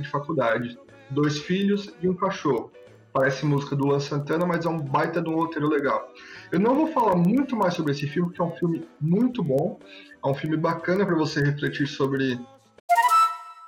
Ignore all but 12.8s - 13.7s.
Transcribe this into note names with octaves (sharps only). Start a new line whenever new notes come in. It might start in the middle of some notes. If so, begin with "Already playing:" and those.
F5
A#5
B5
E6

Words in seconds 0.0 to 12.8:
de faculdade. Dois filhos e um cachorro parece música do Luan Santana, mas é um baita de um roteiro legal. Eu não vou falar muito mais sobre esse filme, porque é um filme muito bom, é um filme bacana para você refletir sobre